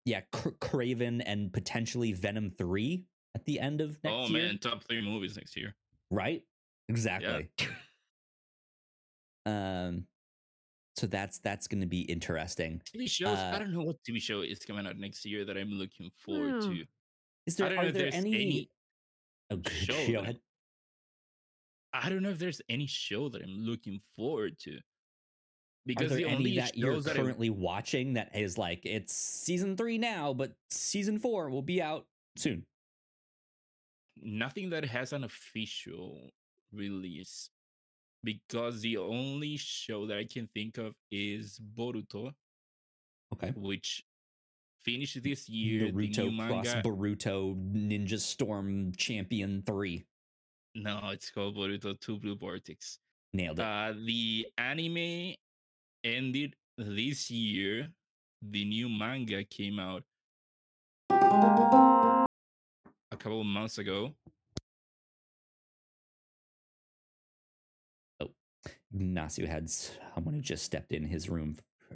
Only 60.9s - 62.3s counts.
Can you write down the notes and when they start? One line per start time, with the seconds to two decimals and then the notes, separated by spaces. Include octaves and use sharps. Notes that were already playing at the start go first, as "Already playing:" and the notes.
61.10 G4
61.21 G4
61.30 G#3
61.42 A#3
61.57 A#3
61.72 C4
62.03 A#3